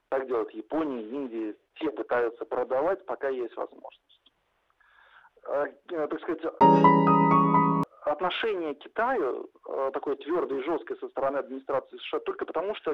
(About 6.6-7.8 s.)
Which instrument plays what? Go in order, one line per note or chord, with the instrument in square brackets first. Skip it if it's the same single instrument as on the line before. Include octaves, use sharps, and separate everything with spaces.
[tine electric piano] E3 G3 C#4 G#4 [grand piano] A#5
[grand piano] B5
D#6
C#6
B5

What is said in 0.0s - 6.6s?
Так делают Япония, Индия. Все пытаются продавать, пока есть возможность. Э, так сказать,